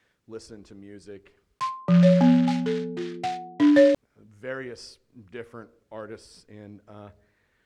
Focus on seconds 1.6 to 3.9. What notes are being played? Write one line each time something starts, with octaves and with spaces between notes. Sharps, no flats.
C6
F3
C#5
B3
G#5
A4
F4
F#5
D4
C#5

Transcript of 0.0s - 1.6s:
listening to music,